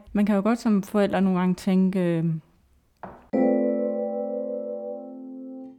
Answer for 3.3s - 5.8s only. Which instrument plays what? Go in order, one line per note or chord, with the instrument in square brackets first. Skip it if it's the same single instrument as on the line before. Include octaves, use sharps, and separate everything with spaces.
[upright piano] A3 C4 F4 [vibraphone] B4 D5